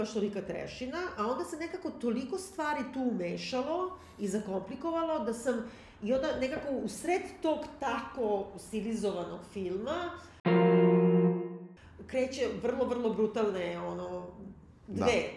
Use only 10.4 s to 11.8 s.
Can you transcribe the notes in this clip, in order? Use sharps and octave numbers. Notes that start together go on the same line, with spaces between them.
F3 F#3 F4 A#4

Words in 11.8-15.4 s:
kreće vrlo, vrlo brutalne, ono, dve da.